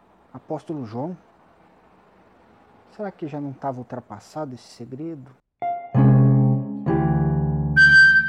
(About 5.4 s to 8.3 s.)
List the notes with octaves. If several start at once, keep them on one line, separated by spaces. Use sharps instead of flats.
F5
C3 G#3 C#4
D2 E3 G4
G6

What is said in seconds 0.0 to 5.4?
apóstolo João. Será que já não estava ultrapassado esse segredo?